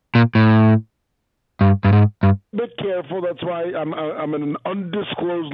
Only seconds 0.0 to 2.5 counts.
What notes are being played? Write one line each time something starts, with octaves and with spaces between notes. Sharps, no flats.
A#2
A2
G2
G2
G#2
G2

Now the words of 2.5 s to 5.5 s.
bit careful. That's why I'm I'm in an undisclosed